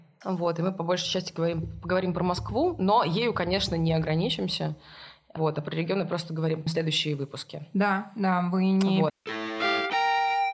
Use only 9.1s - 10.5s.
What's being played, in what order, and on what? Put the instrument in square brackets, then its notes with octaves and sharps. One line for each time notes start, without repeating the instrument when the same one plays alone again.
[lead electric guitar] E4 A4
[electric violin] G4 F5
[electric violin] A#4 A#5 [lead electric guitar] G5